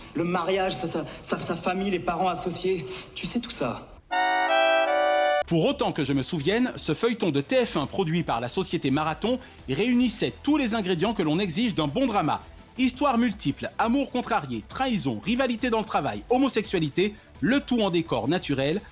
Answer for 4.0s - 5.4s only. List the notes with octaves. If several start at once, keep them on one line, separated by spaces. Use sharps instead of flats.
C#4 E4 G4 F#5 A#5
E5 G5
D5 F#5